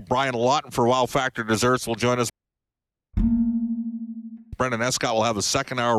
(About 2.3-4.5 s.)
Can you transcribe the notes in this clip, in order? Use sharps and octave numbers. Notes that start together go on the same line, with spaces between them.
A3 A#3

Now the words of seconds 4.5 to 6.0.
Brendan Escott will have the second hour.